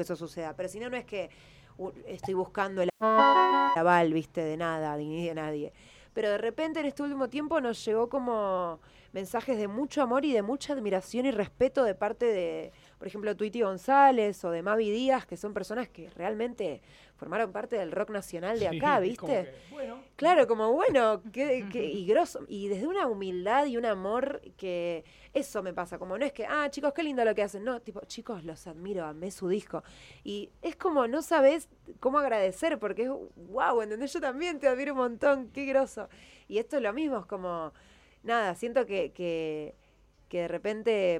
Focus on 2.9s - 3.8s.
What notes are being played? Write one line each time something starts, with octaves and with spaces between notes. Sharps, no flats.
A3
C#4 B5
F#4
C#4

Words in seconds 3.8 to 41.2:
aval, viste, de nada, ni de nadie. Pero de repente en este último tiempo nos llegó como mensajes de mucho amor y de mucha admiración y respeto de parte de por ejemplo, Twitty González o de Mavi Díaz, que son personas que realmente formaron parte del rock nacional de acá, ¿viste? que, bueno, Claro, como bueno, que, que- y grosso, y desde una humildad y un amor que eso me pasa, como no es que, ah, chicos, qué lindo lo que hacen, no, tipo, chicos, los admiro, amé su disco. Y es como, no sabes cómo agradecer, porque es, wow, ¿entendés? Yo también te admiro un montón, qué grosso. Y esto es lo mismo, es como, nada, siento que, que, que de repente